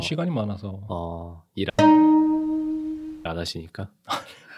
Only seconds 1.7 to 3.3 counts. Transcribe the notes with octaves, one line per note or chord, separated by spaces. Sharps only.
D#4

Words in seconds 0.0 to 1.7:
시간이 많아서 어, 일